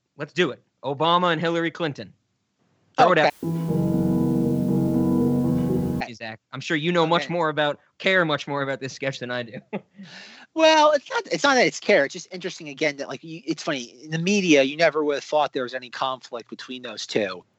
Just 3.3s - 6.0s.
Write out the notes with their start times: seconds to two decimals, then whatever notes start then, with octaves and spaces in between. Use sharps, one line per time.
3.43 E3
3.68 F#1
3.93 B3
4.19 F#1
4.43 F#1
4.68 F#1
4.94 B3
5.19 F#1
5.44 E2
5.69 F#3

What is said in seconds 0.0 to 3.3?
let's do it. Obama and Hillary Clinton. Throw it Okay.